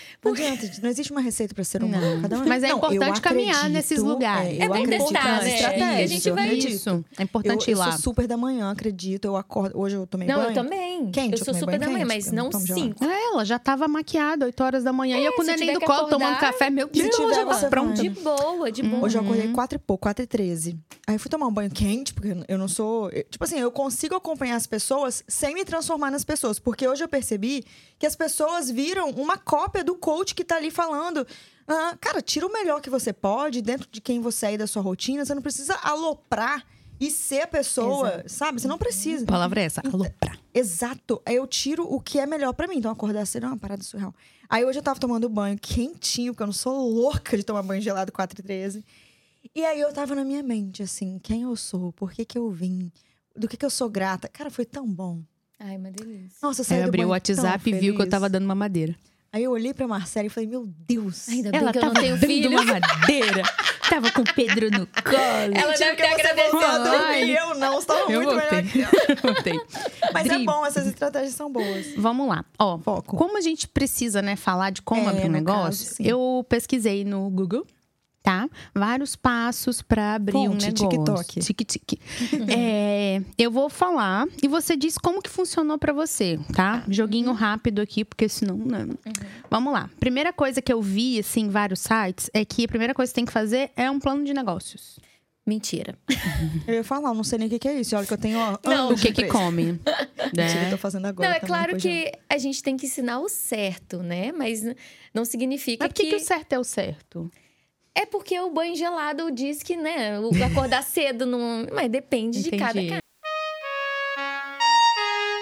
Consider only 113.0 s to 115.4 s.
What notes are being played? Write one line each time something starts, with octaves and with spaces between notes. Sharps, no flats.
D#5
C#5
C#4
A#5
G#4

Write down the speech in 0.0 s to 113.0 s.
Não adianta, gente, não existe uma receita para ser humano. Não. Cada um Mas é Não, eu importante caminhar acredito, nesses lugares. É, É eu bem testar, né? E a gente eu vai- acredito. Isso. É importante eu, ir lá. Eu sou super da manhã, acredito. Eu acordo. Hoje eu tomei Não, banho. eu também. Quente, eu eu sou super da manhã, mas eu não não tomo gelado. 5. É, ela já tava maquiada, 8 horas da manhã. ia com o eu neném do colo tomando café. Meu Deus, já pronta. De boa, de boa. Hoje eu Uhum. acordei 4 e pouco, 4 e 13. Aí eu fui tomar um banho quente, porque eu não sou. Tipo assim, eu consigo acompanhar as pessoas sem me transformar nas pessoas. Porque hoje eu percebi que as pessoas viram uma cópia do coach que tá ali falando. "Ah, cara, tira o melhor que você pode dentro de quem você é e da sua rotina. Você não precisa aloprar e ser a pessoa, sabe? Você não precisa. A palavra é essa, aloprar. Exato. Aí eu tiro o que é melhor pra mim. Então, acordar cedo é uma parada surreal. Aí hoje eu tava tomando banho quentinho, porque eu não sou louca de tomar banho gelado 4 e 13. E aí eu tava na minha mente, assim, quem eu sou, por que que eu vim, do que que eu sou grata. Cara, foi tão bom. Ai, uma delícia. Nossa, eu eu abri o WhatsApp e viu que eu tava dando uma madeira. Aí eu olhei pra Marcela e falei, meu Deus. Ainda bem Ela que eu não tava tenho dando filho. uma madeira. tava com o Pedro no colo. Ela deve ter agradecido. Ai, eu não, você tava Eu muito voltei. melhor que eu. Voltei. Mas é Dri, bom, essas estratégias são boas. Vamos lá. Ó, Foco. como a gente precisa, né, falar de como É, abrir um negócio, caso, eu pesquisei no Google, tá? Vários passos pra abrir um Fonte, negócio. TikTok. Tic-tic. É, eu vou falar e você diz como que funcionou pra você, tá? Joguinho rápido aqui, porque senão, né? Vamos lá. Primeira coisa que eu vi, assim, em vários sites, é que a primeira coisa que você tem que fazer é um plano de negócios. Mentira. Eu ia falar, eu não sei nem o que que é isso. Olha que eu tenho, Não, O que que come? Mentira, né? eu tô fazendo agora. não, é claro um- que a gente tem que ensinar o certo, né? Mas não significa Mas por que, que... que o certo é o certo? É porque o banho gelado diz que, né? O acordar cedo não... Mas depende de cada Entendi.